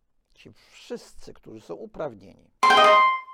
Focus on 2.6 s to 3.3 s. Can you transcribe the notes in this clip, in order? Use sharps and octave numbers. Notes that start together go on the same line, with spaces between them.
C6
G5
D#5
C6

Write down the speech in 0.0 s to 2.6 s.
ci wszyscy, którzy są uprawnieni